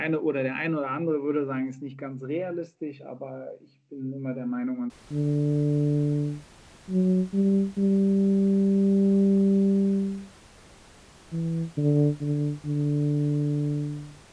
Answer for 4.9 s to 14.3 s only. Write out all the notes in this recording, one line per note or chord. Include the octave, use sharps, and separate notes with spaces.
D3
F#3
G3
G3
E3
D3
D3
D3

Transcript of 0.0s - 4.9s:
eine oder der eine oder andere würde sagen, ist nicht ganz realistisch, aber ich bin immer der Meinung, man